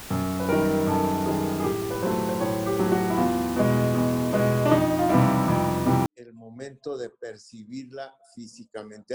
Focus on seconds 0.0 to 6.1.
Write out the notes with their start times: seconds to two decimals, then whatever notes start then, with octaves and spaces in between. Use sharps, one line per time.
0.10 F#2
0.40 B4
0.48 D#3 G3 A#4
0.87 F#2 A4
1.26 D#3 G3 G#4
1.60 G#4
1.64 A2 G4
1.91 B4
2.03 F#3 A3 C5
2.29 C5
2.41 A2 C#5
2.66 G4
2.79 F#3 A3
2.92 F#4
3.10 E4
3.17 E2 F4
3.56 B2 G#3
3.94 E2
4.33 B2 G#3
4.65 D4
4.71 F2 D#4
4.99 F4
5.09 C3 E3 G3 E4
5.48 F2
5.86 C3 E3 G3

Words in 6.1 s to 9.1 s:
el momento de percibirla físicamente.